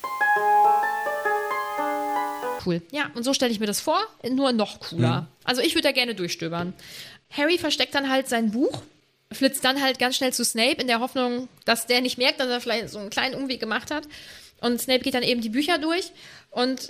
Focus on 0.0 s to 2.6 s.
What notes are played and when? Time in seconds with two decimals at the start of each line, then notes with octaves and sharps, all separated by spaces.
0.04 C6
0.21 G#5
0.36 G#3
0.64 A3
0.83 A5
1.06 D5
1.25 G#4
1.51 C6
1.78 D4
2.16 B5
2.42 B3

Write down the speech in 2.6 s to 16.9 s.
cool. Ja, und so stelle ich mir das vor, nur noch cooler. Also ich würde da gerne durchstöbern. Harry versteckt dann halt sein Buch, flitzt dann halt ganz schnell zu Snape in der Hoffnung, dass der nicht merkt, dass er vielleicht so einen kleinen Umweg gemacht hat. Und Snape geht dann eben die Bücher durch und